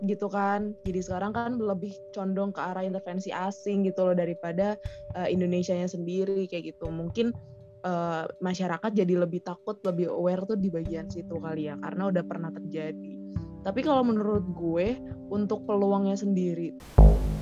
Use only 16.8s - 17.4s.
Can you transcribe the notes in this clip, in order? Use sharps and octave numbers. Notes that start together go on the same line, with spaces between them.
G#1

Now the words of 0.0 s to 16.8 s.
gitu kan, jadi sekarang kan lebih condong ke arah intervensi asing gitu loh daripada eh, Indonesianya sendiri kayak gitu. Mungkin eh, masyarakat jadi lebih takut, lebih aware tuh di bagian situ kali ya, karena udah pernah terjadi. Tapi kalau menurut gue untuk peluangnya sendiri